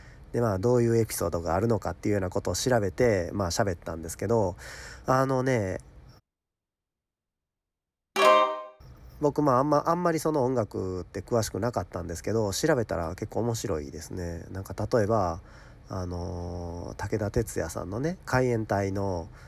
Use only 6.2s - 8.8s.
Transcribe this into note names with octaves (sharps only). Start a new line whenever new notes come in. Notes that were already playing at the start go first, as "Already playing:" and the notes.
D#4 G4 C5 C#5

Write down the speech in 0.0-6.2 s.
でまあどういうエピソードがあるのかっていうようなことを調べてまあ喋ったんですけどあのね